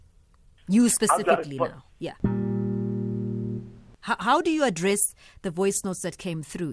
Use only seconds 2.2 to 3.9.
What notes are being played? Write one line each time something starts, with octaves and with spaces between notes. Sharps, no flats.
A#2 G3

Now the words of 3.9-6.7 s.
How, how do you address the voice notes that came through?